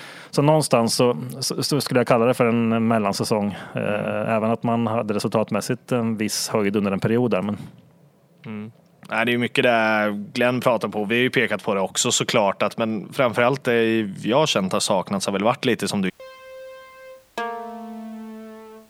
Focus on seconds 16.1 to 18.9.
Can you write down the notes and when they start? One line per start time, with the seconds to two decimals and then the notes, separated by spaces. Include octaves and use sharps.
16.20 C5
17.38 A3 A#3